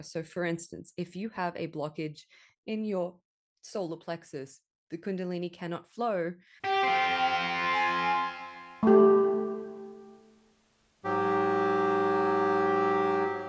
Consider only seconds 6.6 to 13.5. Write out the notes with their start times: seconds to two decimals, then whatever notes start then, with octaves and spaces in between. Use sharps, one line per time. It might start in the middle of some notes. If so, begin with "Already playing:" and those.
6.65 G4 G5
6.83 C4 F4
7.74 G#5
8.83 A3 G4
11.04 G#2 F#3 G4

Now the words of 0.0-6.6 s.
So, for instance, if you have a blockage in your solar plexus, the Kundalini cannot flow